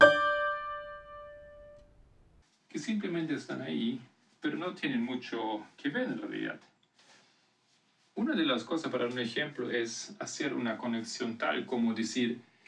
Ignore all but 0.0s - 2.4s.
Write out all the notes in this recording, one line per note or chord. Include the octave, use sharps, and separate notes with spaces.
D5 D6 G6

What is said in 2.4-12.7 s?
que simplemente están ahí pero no tienen mucho que ver en realidad. Una de las cosas para un ejemplo es hacer una conexión tal como decir,